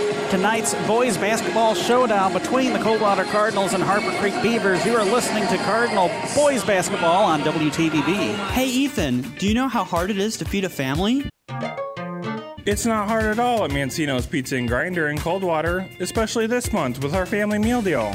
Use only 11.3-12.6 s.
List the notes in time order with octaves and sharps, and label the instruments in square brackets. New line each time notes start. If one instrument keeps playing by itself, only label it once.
[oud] C3 A#3
D#3 D5 F5
C#5
F3
C#3 A3 D4
D#4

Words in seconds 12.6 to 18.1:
It's not hard at all at Mancino's Pizza and Grinder in Coldwater, especially this month with our family meal deal.